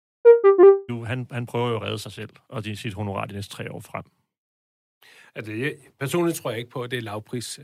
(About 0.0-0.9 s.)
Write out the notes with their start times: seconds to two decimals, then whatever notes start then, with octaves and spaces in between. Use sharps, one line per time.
0.25 A#4
0.44 G4
0.58 F4
0.63 G4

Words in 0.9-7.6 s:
jo, han, han prøver jo at redde sig selv, og det er sit honorar de næste tre år frem. Altså, jeg, personligt tror jeg ikke på, at det er lavpris.